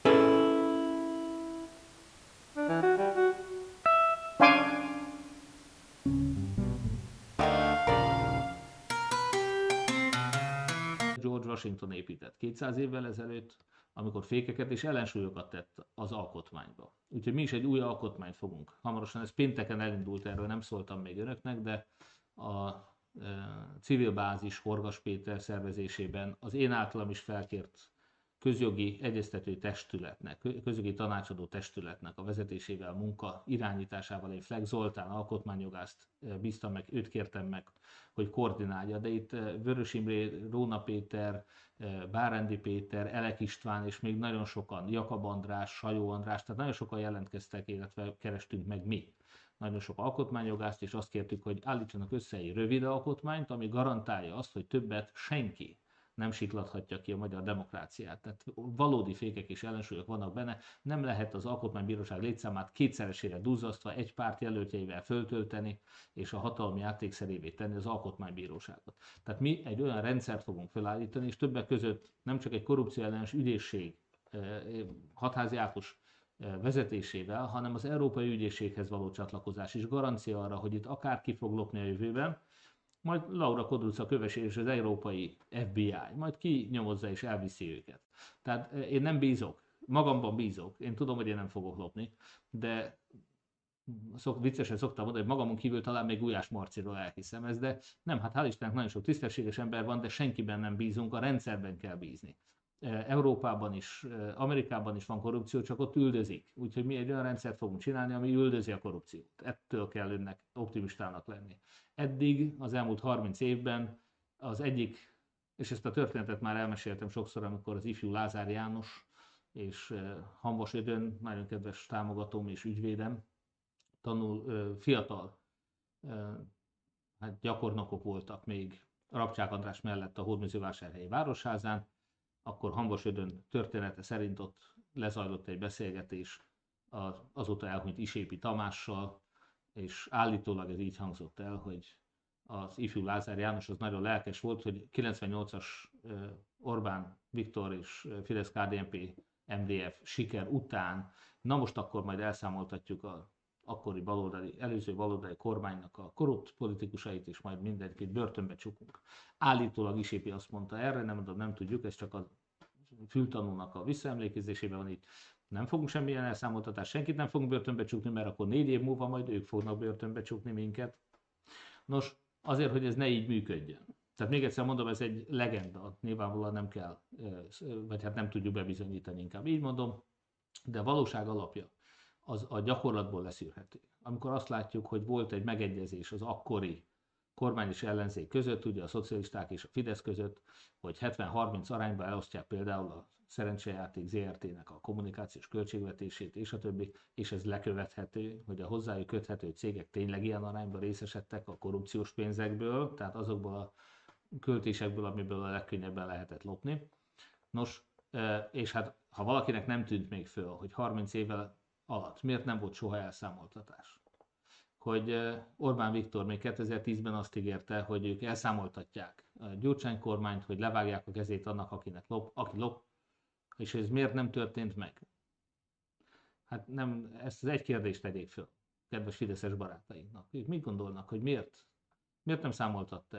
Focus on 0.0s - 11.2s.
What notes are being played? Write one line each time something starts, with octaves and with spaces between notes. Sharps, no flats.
C#4 E4 G#4 A4 B4
D4
E3
F#4
G3
F#4
E5
C#4 D4 F5 G#5 C6 D6
D1 B1 C#3 C#4
G2
A#1 B2 G3
F#1 A2
D2 D3 D#3 A3 F5
D#1 A#1 C#3 A#4 D5
A#4
B4
G4
G5
C4
B2
C#3
E3
A#3